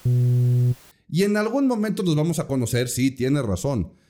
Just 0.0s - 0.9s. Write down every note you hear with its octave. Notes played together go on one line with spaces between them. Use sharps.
B2